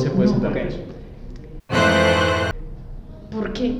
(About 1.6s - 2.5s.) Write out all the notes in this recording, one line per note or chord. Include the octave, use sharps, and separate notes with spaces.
F2 G#2 E3 A3 C5 F#6